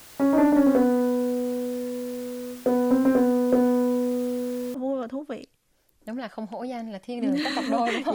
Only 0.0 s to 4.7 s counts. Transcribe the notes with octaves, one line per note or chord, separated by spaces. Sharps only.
C#4
D#4
D4
D4
C#4
C4
B3
B3
C4
C4
B3
B3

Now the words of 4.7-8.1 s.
vui và thú vị. Đúng là không hổ danh là thiên đường các cặp đôi đúng không?